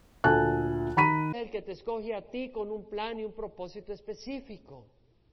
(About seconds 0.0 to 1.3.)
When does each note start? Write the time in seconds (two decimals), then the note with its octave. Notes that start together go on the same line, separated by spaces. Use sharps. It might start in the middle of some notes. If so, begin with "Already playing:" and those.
0.24 D2 A#2 A4 G#5 A5 F#6
0.97 D#3 A#5 B5 B6 D#7